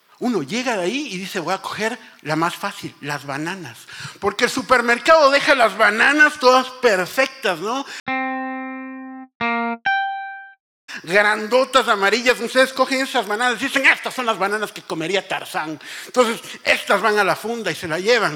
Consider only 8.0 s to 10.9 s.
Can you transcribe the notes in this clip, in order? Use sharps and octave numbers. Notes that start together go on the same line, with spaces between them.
C4
A#3
G5